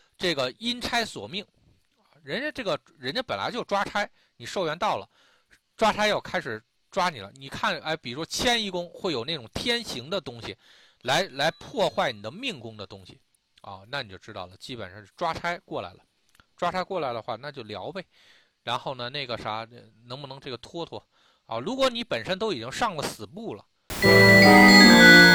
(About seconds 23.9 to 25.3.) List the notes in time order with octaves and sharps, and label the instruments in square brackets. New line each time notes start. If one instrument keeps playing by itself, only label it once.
[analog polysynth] A2 E3 G3 [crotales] B6
[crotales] B6
B6
[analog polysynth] G3 B3 D#4 G#4 [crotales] C#7
[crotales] C7
B6
[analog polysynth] F3 A#3 D4 [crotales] G#6
[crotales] G6
F#6